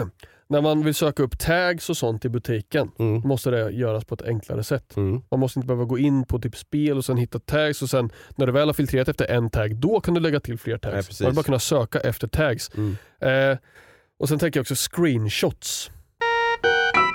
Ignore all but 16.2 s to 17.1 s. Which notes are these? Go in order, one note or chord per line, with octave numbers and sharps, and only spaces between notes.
A#4
A#4 F#5 G5
B5 E6 D7